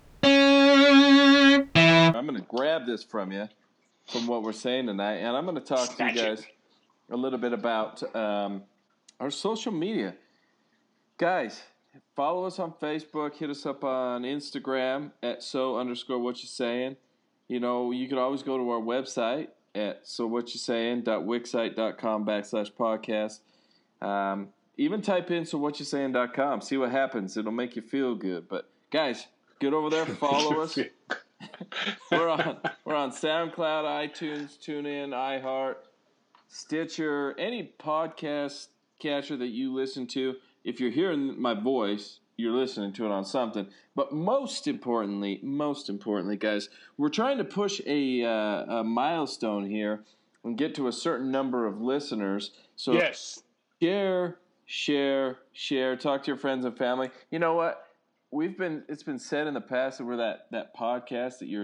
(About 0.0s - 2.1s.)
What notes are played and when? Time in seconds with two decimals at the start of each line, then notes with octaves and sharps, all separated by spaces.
0.24 C#4
1.76 E3